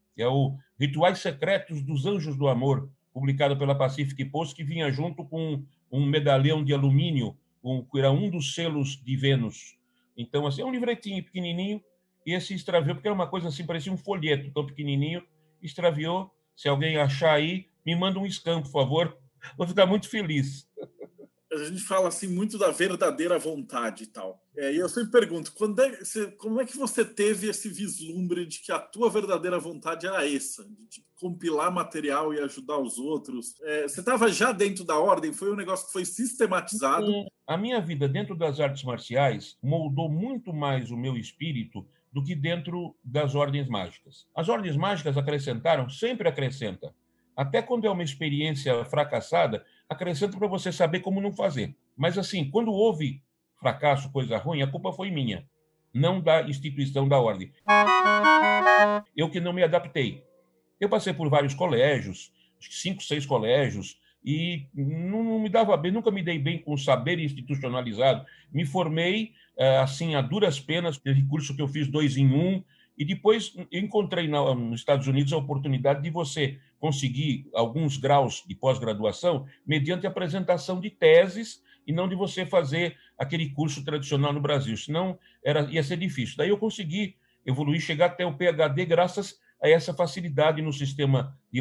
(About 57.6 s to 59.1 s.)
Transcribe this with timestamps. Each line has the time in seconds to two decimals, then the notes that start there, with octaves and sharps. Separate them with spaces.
57.68 G#3 G#5 C#6
57.86 F#4 B5 D#6
58.04 G#3 C#6 F#6
58.23 D#4 C#6 F#6
58.42 G#3 F#5 B5
58.60 F#4
58.66 D#5 G#5
58.79 G#3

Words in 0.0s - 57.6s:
é o Rituais Secretos dos Anjos do Amor, publicado pela Pacific Post, que vinha junto com um medalhão de alumínio, um, que era um dos selos de Vênus. Então, assim, é um livretinho pequenininho, e esse extraviou, porque era uma coisa assim, parecia um folheto tão pequenininho, extraviou. Se alguém achar aí, me manda um scan, por favor. Vou ficar muito feliz a gente fala assim muito da verdadeira vontade e tal. É, e eu sempre pergunto, é, você, como é que você teve esse vislumbre de que a tua verdadeira vontade era essa, de tipo, compilar material e ajudar os outros? É, você estava já dentro da ordem? Foi um negócio que foi sistematizado? A minha vida dentro das artes marciais moldou muito mais o meu espírito do que dentro das ordens mágicas. As ordens mágicas acrescentaram, sempre acrescenta. Até quando é uma experiência fracassada, acrescenta para você saber como não fazer. Mas, assim, quando houve fracasso, coisa ruim, a culpa foi minha, não da instituição da ordem.